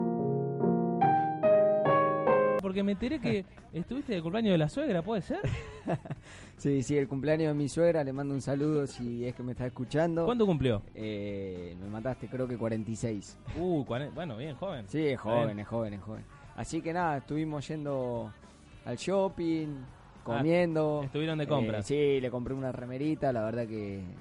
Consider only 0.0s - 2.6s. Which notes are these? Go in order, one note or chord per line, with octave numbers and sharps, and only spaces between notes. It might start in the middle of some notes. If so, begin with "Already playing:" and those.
Already playing: F3 A#3
C#3
F3 A#3
D#3 G5
G#3 D#5
D#3 C#5
G#3 C5